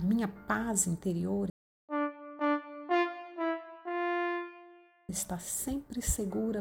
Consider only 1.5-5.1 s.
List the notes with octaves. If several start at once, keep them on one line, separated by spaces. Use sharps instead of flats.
D4
D4
F4
E4
F4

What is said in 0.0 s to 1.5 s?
minha paz interior